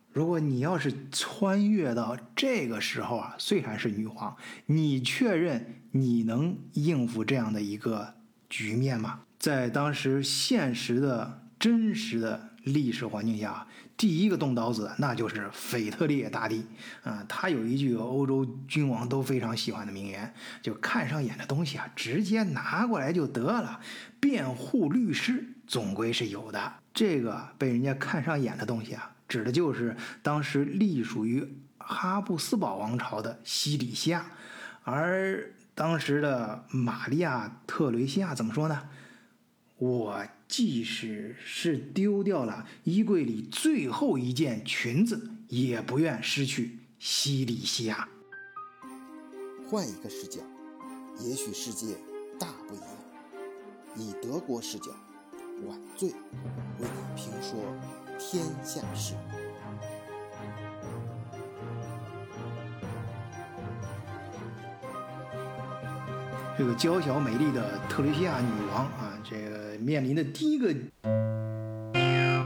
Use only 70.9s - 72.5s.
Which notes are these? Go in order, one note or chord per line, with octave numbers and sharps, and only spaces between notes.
A2
C3 F4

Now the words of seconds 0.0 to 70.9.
如果你要是穿越到这个时候啊，虽然是女皇，你确认你能应付这样的一个局面吗？在当时现实的真实的。历史环境下，第一个动刀子那就是腓特烈大帝啊！他有一句欧洲君王都非常喜欢的名言，就看上眼的东西啊，直接拿过来就得了。辩护律师总归是有的。这个被人家看上眼的东西啊，指的就是当时隶属于哈布斯堡王朝的西里西亚，而当时的玛利亚特雷西亚怎么说呢？我即使是丢掉了衣柜里最后一件裙子，也不愿失去西里西亚。换一个视角，也许世界大不一样。以德国视角，晚醉为你评说天下事。这个娇小美丽的特蕾西亚女王啊，这个面临的第一个